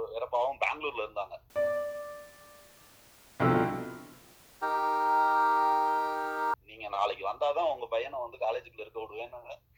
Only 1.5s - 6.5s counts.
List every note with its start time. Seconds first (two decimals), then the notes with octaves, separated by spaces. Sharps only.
1.56 D5
3.40 C2 B2 D3 F3 E6
4.62 D#4 G4 A#4 G5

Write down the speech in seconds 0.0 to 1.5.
வேற பாவம் பெங்களூர்ல இருந்தாங்க.